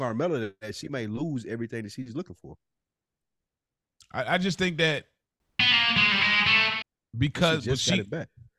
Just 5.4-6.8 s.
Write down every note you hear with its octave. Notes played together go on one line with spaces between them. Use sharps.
B3
A#3
G#3
G3
G#3
A3